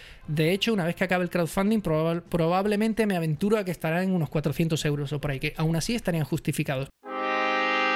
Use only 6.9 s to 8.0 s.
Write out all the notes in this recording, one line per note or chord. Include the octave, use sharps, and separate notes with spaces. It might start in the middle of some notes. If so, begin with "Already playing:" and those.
G#3 C4 D#4 G4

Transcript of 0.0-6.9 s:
De hecho, una vez que acabe el crowdfunding, probablemente me aventuro a que estará en unos 400 euros o por ahí, que aún así estarían justificados.